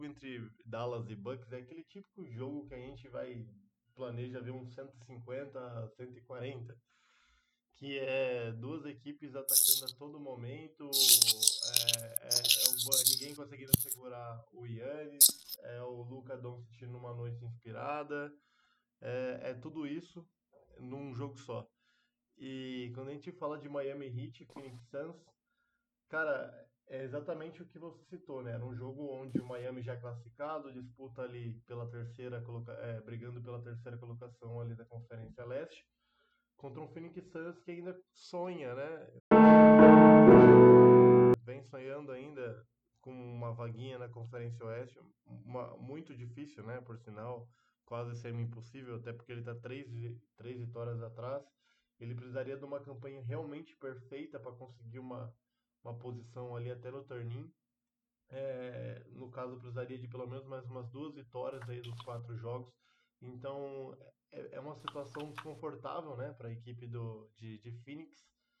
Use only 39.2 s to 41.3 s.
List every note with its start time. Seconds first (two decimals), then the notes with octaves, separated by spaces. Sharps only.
39.31 D#3 A3 D#4 A4
39.79 D#3 A3 D#4 A4
40.27 B2 G3 B3 E4 A4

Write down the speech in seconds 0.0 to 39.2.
entre Dallas e Bucks é aquele típico jogo que a gente vai planeja ver uns 150, 140, que é duas equipes atacando a todo momento, é, é- é o ninguém conseguindo segurar o Yannis, é o Luka Doncic numa noite inspirada, é, é tudo isso num jogo só. E quando a gente fala de Miami Heat e Phoenix Suns, cara, é exatamente o que você citou, né? Era um jogo onde o Miami já é classificado, disputa ali pela terceira, é, brigando pela terceira colocação ali da Conferência Leste, contra um Phoenix Suns que ainda sonha, né?